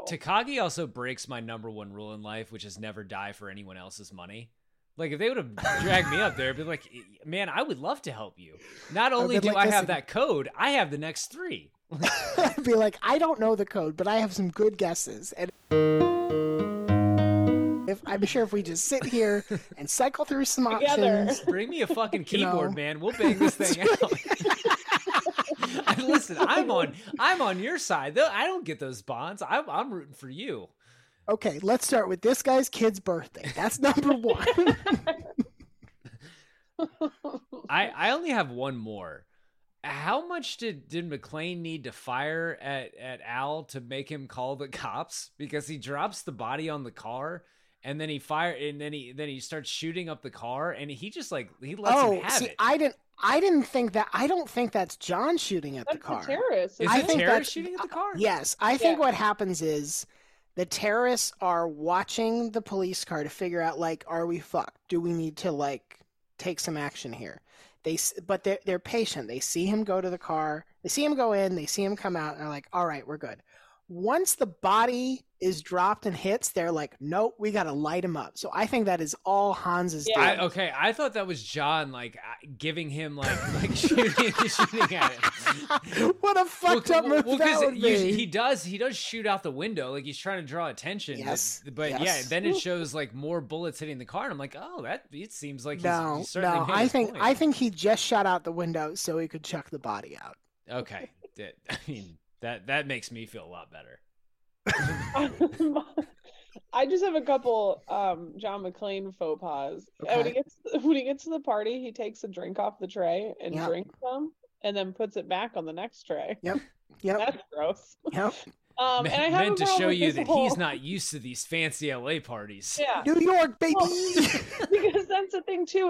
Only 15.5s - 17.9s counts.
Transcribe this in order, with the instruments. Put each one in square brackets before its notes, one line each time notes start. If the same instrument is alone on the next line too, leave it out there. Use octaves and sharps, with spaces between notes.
[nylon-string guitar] D#3
F4
D#3
G#3
G#2
D#4
B3